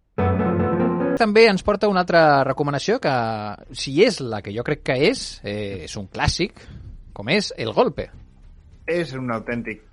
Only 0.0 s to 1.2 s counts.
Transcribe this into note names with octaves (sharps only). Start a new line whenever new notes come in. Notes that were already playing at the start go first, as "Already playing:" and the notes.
F#2 A3 B3
A3 B3
F3
A3 B3
F3
A#3 C4
B3 C#4